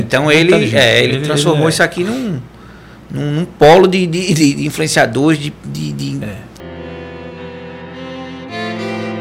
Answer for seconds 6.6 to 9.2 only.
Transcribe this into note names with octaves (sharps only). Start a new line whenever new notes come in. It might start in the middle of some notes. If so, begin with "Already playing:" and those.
Already playing: E2 C3 F3
B3
F2 C3 E3
C4
A2 F3 F4 A4
G4 B4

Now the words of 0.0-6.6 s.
Então muito ele, inteligente. é, ele, transformou é- isso aqui num, num, num polo de, de, de- de influenciadores, de, de, de, É.